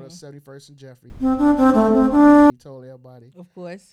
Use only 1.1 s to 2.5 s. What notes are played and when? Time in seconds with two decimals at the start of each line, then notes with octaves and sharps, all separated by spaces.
1.21 C4
1.39 D4
1.57 C4
1.74 A3
1.94 C4
2.12 D4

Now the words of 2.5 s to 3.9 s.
He told everybody. Of course.